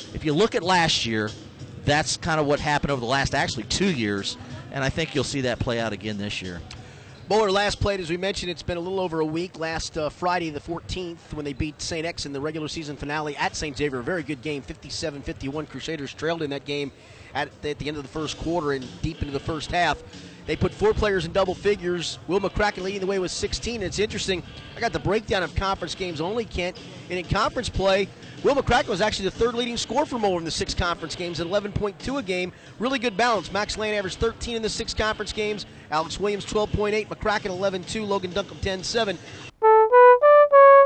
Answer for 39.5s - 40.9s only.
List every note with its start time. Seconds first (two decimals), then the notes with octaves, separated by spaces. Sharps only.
39.63 A4
39.92 B4
40.22 D5
40.52 C#5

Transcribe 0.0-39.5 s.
if you look at last year, that's kind of what happened over the last actually two years, and I think you'll see that play out again this year. Moeller last played, as we mentioned, it's been a little over a week. Last uh, Friday, the 14th, when they beat St. X in the regular season finale at St. Xavier. A very good game, 57 51. Crusaders trailed in that game at, at the end of the first quarter and deep into the first half. They put four players in double figures. Will McCracken leading the way with 16. it's interesting. I got the breakdown of conference games only, Kent. And in conference play, Will McCracken was actually the third leading scorer for Moeller in the six conference games at 11.2 a game. Really good balance. Max Lane averaged 13 in the six conference games. Alex Williams 12.8. McCracken 11.2. Logan Duncombe 10.7.